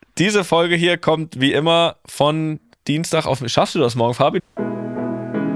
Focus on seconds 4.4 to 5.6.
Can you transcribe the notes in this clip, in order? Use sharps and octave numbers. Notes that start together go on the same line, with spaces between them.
B2 G#3 B3 E4
B2 G#3 B3 E4
C#3 E3 G#3